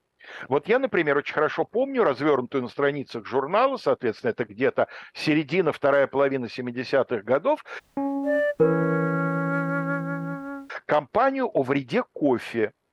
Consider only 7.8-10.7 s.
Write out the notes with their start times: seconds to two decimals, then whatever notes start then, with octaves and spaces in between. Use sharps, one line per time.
7.97 C#4
8.25 D5
8.60 E3 C#4 A#4